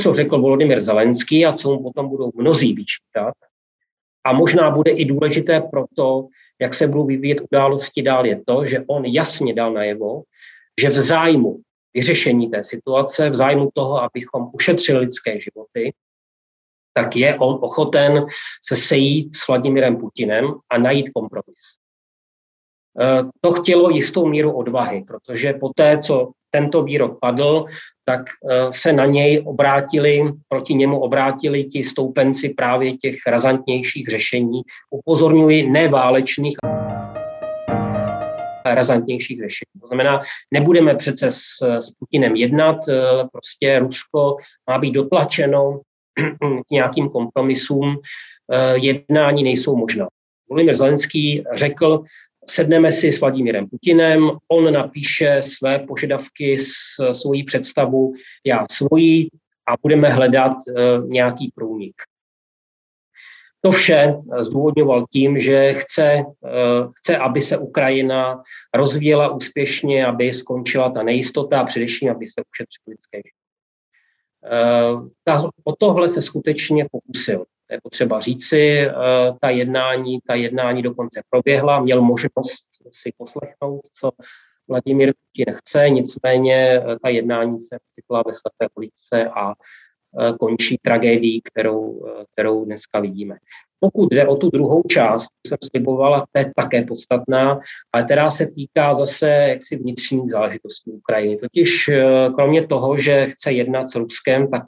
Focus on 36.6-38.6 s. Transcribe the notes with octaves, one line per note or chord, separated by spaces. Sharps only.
A#1 G#2 D#3 D#5
F5
D#5
D#5
A#1 G#2 D#3 F5
D#5
F5
D#5
F5